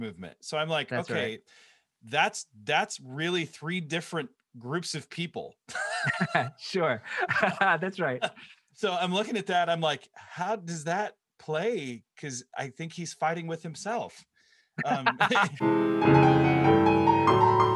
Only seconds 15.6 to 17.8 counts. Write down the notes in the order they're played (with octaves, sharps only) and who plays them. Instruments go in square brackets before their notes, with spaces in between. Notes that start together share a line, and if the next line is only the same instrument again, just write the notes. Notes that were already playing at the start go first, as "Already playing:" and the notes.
Already playing: [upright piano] C3 E3 G#3 A5
F2 C#3 E3 G#3 G#5
G#5
G5
F#5
G2 E3 A3 G5
G#5
A#5
A2 F#3 A3 C6
A#5
B5
C6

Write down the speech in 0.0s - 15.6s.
movement. So I'm like, That's okay, right. that's that's really three different groups of people. sure. That's right. So I'm looking at that. I'm like, how does that play? Because I think he's fighting with himself. Um,